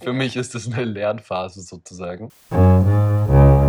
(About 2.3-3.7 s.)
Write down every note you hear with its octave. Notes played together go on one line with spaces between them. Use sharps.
F#2
G#2
C#2